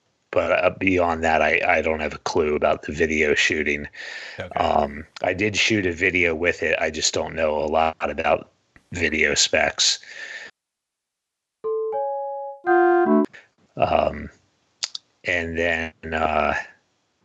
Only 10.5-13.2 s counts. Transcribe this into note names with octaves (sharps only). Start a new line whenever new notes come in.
A4 C6
C#5 G#5
F4 F#5 D#6 G6
A3 D4 F#4 B5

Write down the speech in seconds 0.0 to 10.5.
but uh, beyond that, I, I don't have a clue about the video shooting. Okay. Um, I did shoot a video with it. I just don't know a lot about video specs.